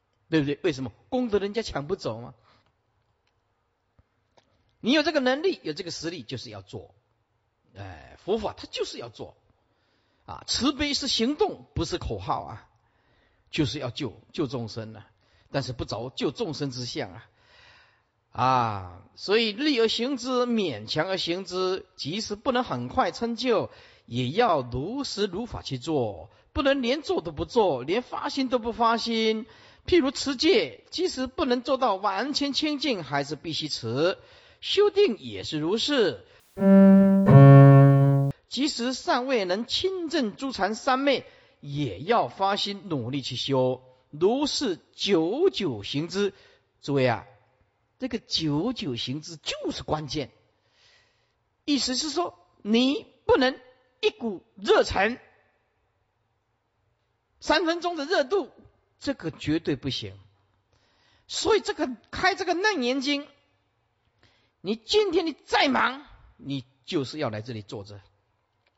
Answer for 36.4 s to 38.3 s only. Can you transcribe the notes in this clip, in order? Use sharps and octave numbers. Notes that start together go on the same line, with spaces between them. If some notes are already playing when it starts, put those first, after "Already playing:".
G3
C#3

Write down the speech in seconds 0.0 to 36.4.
对不对？为什么功德人家抢不走吗？你有这个能力，有这个实力，就是要做。哎，佛法它就是要做。啊，慈悲是行动，不是口号啊，就是要救救众生呢，但是不着救众生之相啊，啊，所以力而行之，勉强而行之，即使不能很快成就，也要如实如法去做，不能连做都不做，连发心都不发心。譬如持戒，即使不能做到完全清净，还是必须持；修定也是如是，